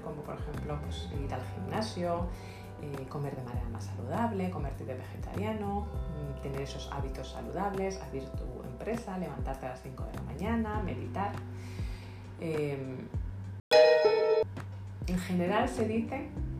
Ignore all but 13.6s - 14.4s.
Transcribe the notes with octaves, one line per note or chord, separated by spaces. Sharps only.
A#4 B4 D#5 G#5
A4